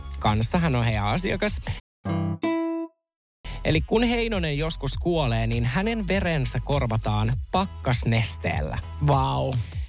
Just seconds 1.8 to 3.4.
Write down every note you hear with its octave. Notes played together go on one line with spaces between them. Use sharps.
G2 E3
E4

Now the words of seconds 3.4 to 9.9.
Eli kun Heinonen joskus kuolee, niin hänen verensä korvataan pakkasnesteellä. Vau.